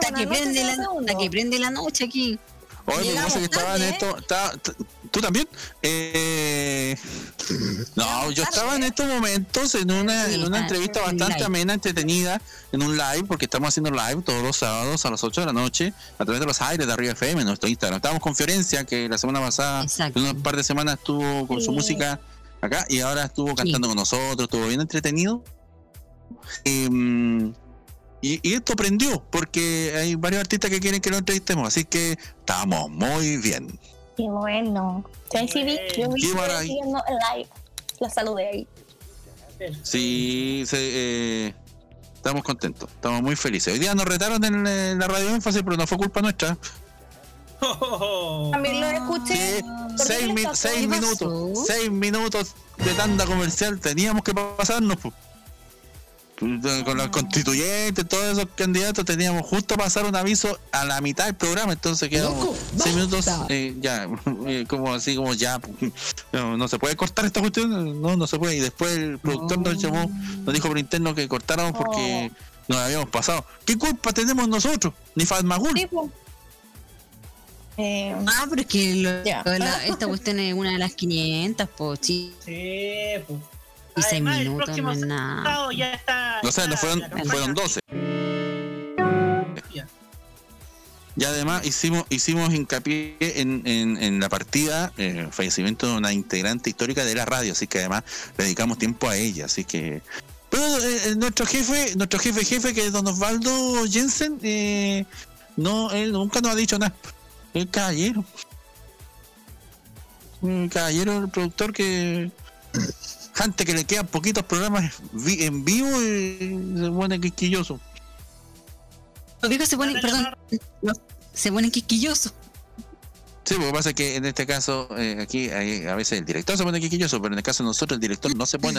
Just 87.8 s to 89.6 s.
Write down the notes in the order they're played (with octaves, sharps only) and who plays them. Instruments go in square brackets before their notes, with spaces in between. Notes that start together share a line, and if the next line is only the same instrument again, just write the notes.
[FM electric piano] C#3 F3 [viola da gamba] D4 D#4 A4
[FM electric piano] G#2 [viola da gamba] D#3 F3 F#3 [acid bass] F#4 [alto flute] F#5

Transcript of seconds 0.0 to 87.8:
Hasta Buenas que, prende la, hasta que prende la noche aquí. Oye, pasa es que estaba en tarde, esto. ¿Tú también? Eh, no, yo estaba en estos momentos en una, en una entrevista en bastante amena, entretenida, en un live, porque estamos haciendo live todos los sábados a las 8 de la noche a través de los aires de Arriba FM, en nuestro Instagram. Estábamos con Fiorencia, que la semana pasada, Exacto. en un par de semanas estuvo con su música acá y ahora estuvo cantando con nosotros, estuvo bien entretenido. Em, y, y esto prendió, porque hay varios artistas que quieren que lo entrevistemos, así que estamos muy bien. Qué bueno. Sí, sí, vi, yo vi siguiendo el live. La saludé ahí. Sí, se, eh, estamos contentos, estamos muy felices. Hoy día nos retaron en, la radio énfasis, pero no fue culpa nuestra. También lo escuché. ¿Por qué Seis, minutos, seis minutos de tanda comercial teníamos que pasarnos. pues. Con los constituyentes, todos esos candidatos, teníamos justo pasar un aviso a la mitad del programa, entonces quedamos Loco, seis minutos, basta. eh, ya, eh, como así, como ya, pues, no, no se puede cortar esta cuestión, no, no se puede. Y después el productor nos llamó, nos dijo por interno que cortáramos porque nos habíamos pasado. ¿Qué culpa tenemos nosotros? Ni Fatmagul. Eh, ah, pero es que lo- la- esta cuestión es una de las 500, po, sí. Sí, pues. Y seis minutos no es nada. ya está. O sea, no fueron, fueron 12.